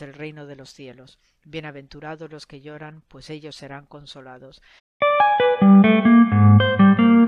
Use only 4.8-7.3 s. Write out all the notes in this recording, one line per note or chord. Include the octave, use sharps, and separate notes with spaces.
D5
G#5
B4
G3
A3
A#3
G#2
C5
G3
A#3